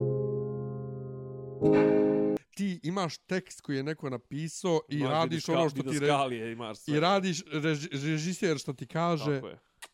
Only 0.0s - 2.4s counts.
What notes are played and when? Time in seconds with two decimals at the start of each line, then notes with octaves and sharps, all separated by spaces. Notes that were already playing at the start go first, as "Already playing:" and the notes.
Already playing: C3 G#3 F4 G#4 C5
1.61 D#3 G#3 C4 D#4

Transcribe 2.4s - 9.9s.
Ti imaš tekst koji je neko napisao i Imaš radiš ono što ti re, imaš sve. i radiš rež, režiser što ti kaže. Tako je.